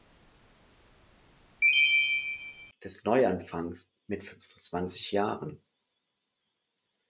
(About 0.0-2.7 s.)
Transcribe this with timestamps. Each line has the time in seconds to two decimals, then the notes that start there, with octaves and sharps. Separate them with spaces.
1.62 D7
1.67 D#7
1.73 G7
1.78 D7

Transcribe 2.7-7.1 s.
des Neuanfangs mit 25 Jahren.